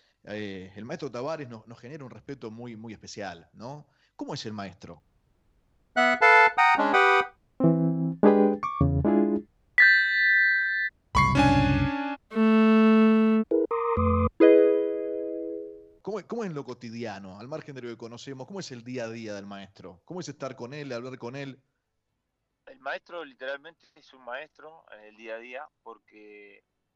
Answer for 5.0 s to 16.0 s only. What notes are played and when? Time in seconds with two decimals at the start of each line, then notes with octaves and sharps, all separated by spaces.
5.97 B3 E5 F#5 F#6
6.21 A4 B4 F5 A5
6.58 F#5 G5 A#5 D#6
6.78 G#3 C#4 D4
6.93 G4 B4 F#5 G5 B5 D#6
7.60 E3 C4
8.23 G#3 D4 G4 G#4 B4 G5
8.63 C#6 D6
8.81 E2 C#3
9.05 G#3 D4 E4 F4 G#4
9.78 G6 A6 B6
11.15 F#1 C2 A2 B5 C#6 C7
11.35 C#4 D4 G#5
12.34 A3
13.51 E4 G#4 A#4 B4
13.71 A#4 A#5 C6 D6 D#6
13.97 F2 A3 B4 C6 D6 D#6
14.40 E4 G#4 B4 D#5